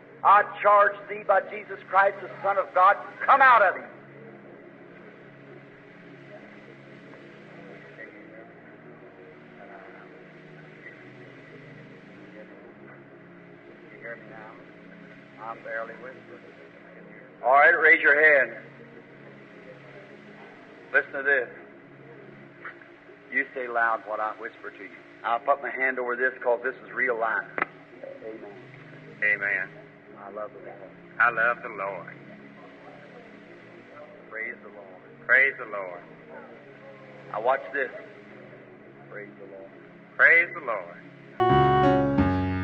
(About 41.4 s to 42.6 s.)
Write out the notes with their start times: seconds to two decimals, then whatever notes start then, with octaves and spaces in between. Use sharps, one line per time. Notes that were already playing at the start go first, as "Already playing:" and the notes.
Already playing: A#2 F#4
41.49 C#2
41.83 C#4
42.18 F#2